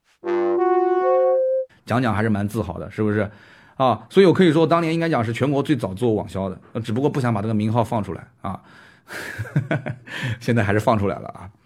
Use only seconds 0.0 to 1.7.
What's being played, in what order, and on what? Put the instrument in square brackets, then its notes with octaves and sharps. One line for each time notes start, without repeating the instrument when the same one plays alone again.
[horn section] G2 [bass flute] F4
[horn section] F#4
[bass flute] C5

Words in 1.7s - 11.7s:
讲讲还是蛮自豪的，是不是？啊，所以我可以说，当年应该讲是全国最早做网销的，只不过不想把这个名号放出来啊。现在还是放出来了啊，